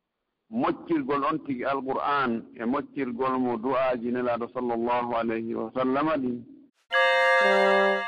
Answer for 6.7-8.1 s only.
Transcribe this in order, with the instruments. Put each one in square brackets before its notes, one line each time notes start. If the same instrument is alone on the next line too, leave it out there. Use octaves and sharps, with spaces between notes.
[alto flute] C5 [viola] F5 A#5 [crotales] D6 G#6 F#7
[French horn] G3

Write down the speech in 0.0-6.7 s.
moccirgol on tigi alqur'an e moccirgol mo du'aji nelaɗo sallllahu alayhi wa sallama ɗin